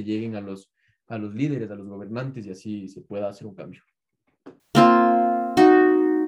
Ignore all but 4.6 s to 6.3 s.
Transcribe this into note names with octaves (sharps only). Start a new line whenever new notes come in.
A#3 C4 F4
D#4 F#4